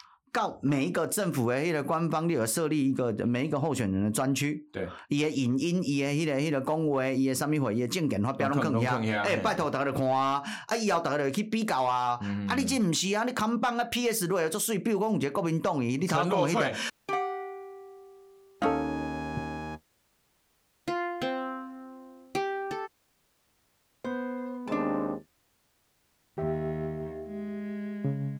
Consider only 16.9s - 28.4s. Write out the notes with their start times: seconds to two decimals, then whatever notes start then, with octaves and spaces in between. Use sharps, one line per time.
17.09 G4 F#5
18.62 D#2 C#4 D#4 A4 F5 G#5
20.88 F4
21.22 C4
22.35 G4
22.71 A4
24.04 B3 C5
24.67 D#2 G#3 C4 D4 A5
26.38 D#2 G4 E5
27.26 G#3
28.04 C#3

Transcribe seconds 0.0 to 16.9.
告每一个政府的迄个官方，你有设立一个每一个候选人的专区。对，伊的影音，伊的迄个迄个讲话，伊的啥物货，伊的证件发表拢更遐。诶、欸，拜托大家来看啊！啊，以后大家来去比较啊！嗯、啊，你这毋是啊？你看板啊，PS 落来做水，比如讲有一个国民党伊，你头讲迄个